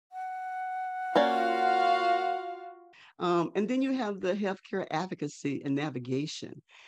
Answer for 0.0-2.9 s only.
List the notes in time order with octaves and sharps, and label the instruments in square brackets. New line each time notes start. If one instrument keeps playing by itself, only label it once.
[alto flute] F#5
[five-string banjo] A#3 C#4 D5 [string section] F4 F#4 F5